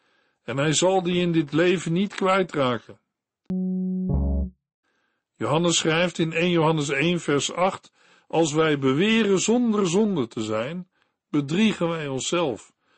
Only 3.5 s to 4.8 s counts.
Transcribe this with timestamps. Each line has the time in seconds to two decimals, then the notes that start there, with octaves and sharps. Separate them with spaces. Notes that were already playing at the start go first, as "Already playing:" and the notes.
Already playing: F#3
4.09 C#2 C#3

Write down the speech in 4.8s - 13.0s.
Johannes schrijft in 1 Johannes 1 vers 8, als wij beweren zonder zonde te zijn, bedriegen wij onszelf